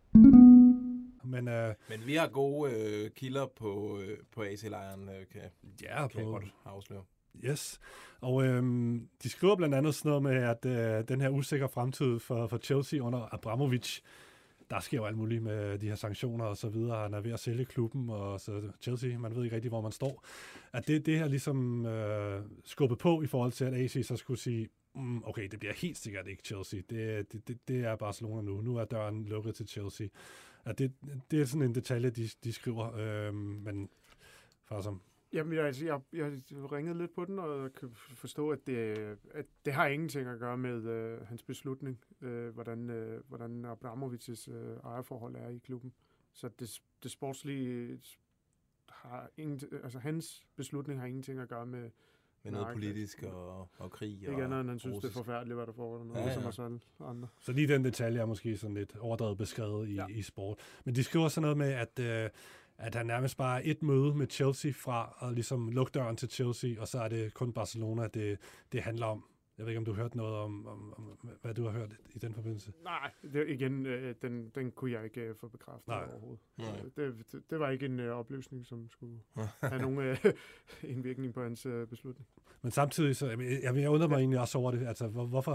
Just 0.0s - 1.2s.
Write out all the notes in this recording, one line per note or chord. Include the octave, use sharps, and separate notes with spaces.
A3
C#4
B3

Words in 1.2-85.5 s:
men øh, Men vi har gode øh, kilder på, øh, på AC-lejren, øh, kan, ja, kan jeg på, godt afsløre. Yes, og øhm, de skriver blandt andet sådan noget med, at øh, den her usikre fremtid for, for Chelsea under Abramovic, der sker jo alt muligt med de her sanktioner og så videre. Han er ved at sælge klubben, og så Chelsea, man ved ikke rigtig, hvor man står. At det, det her ligesom øh, skubbet på i forhold til, at AC så skulle sige, mm, okay, det bliver helt sikkert ikke Chelsea. Det, det, det, det er Barcelona nu. Nu er døren lukket til Chelsea. At det, det er sådan en detalje, de, de skriver. Øh, men for som Jamen, jeg, altså, jeg, jeg ringede lidt på den, og jeg kan forstå, at det, at det har ingenting at gøre med øh, hans beslutning, øh, hvordan, øh, hvordan Abramovics øh, ejerforhold er i klubben. Så det, det sportslige har ingen, altså hans beslutning har ingenting at gøre med, Med noget Nej, politisk og, og krig. ikke og andet end han synes, det er forfærdeligt, hvad der foregår dernede, Ja, ja, ja. ja. som os alle andre. Så lige den detalje er måske sådan lidt overdrevet beskrevet i. Ja. i sport. Men de skriver sådan noget med, at, øh, at han nærmest bare er et møde med Chelsea fra og ligesom lukke døren til Chelsea, og så er det kun Barcelona, det, det handler om. Jeg ved ikke, om du har hørt noget om, om, om hvad du har hørt i den forbindelse. Nej, det, igen, øh, den, den kunne jeg ikke øh, få bekræftet Nej. overhovedet. Nej. Øh, Det, det, det var ikke en øh, oplysning, som skulle have nogen øh, indvirkning på hans øh, beslutning. Men samtidig, så, jeg, jeg, jeg undrer mig egentlig også over det. Altså, hvor, hvorfor